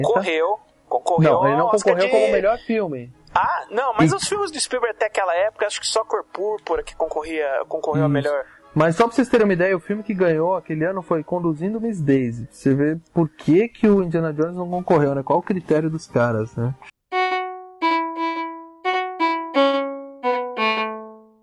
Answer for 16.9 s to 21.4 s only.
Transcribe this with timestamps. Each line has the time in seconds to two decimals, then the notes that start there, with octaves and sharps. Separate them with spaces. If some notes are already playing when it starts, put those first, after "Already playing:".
17.13 F#4
17.82 E4
18.17 E4
18.85 F#4
19.20 E4
19.54 C#4
20.23 B3
20.58 A3